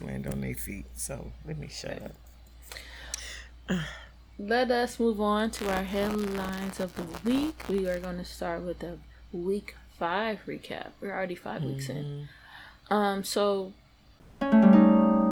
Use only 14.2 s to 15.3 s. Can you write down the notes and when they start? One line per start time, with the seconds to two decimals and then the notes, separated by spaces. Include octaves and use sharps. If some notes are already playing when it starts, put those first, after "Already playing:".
14.41 C#4
14.52 A3
14.62 G3
14.73 D#4